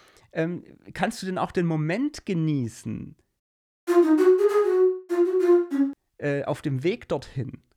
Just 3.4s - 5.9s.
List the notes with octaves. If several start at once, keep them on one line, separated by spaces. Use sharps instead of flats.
F4
D#4
F#4
G#4
G#4
F#4
F4
F#4
F4
C#4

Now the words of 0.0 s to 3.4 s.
ähm, kannst du denn auch den Moment genießen